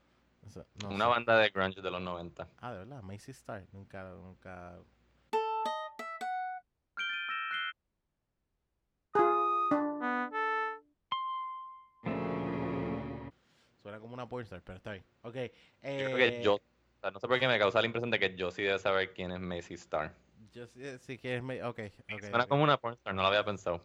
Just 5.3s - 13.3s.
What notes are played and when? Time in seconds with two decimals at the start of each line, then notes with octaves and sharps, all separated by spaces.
5.33 A4
5.65 D#5
5.99 E5
6.21 F#5
6.97 F6 G6 D7 G7
7.09 A6 D#7
7.29 E6 A#6 E7
7.51 F#6 C7 G7
9.15 F4 G#4 D#6
9.71 D4
10.02 B3
10.33 A4
11.12 C6
12.06 D2 A#2 C#3 F3 A3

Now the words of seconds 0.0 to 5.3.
Eso, no una sé. banda de grunge de los 90. Ah, de verdad, Macy Star, nunca, nunca...